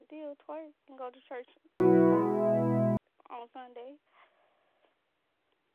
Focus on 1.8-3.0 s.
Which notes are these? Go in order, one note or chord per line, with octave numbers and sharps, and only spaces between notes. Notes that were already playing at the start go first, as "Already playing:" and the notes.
Already playing: B2 F#3 B3 E4 F#4 B4
B2 G#3 B3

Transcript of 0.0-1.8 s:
Still twerk and go to church